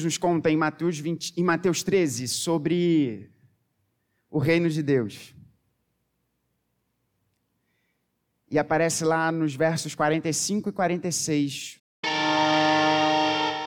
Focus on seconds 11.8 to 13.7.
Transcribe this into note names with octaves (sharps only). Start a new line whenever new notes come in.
D#3 A4 A#4